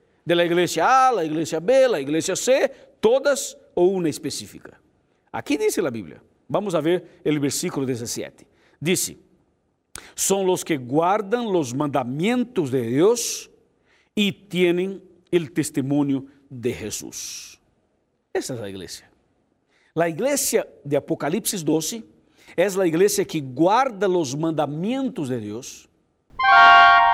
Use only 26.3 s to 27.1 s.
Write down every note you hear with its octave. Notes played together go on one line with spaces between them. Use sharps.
F5 G5 A#5 C6 C#6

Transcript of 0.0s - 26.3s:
¿De la iglesia A, la iglesia B, la iglesia C? ¿Todas o una específica? Aquí dice la Biblia. Vamos a ver el versículo 17. Dice, son los que guardan los mandamientos de Dios y tienen el testimonio de Jesús. Esa es la iglesia. La iglesia de Apocalipsis 12 es la iglesia que guarda los mandamientos de Dios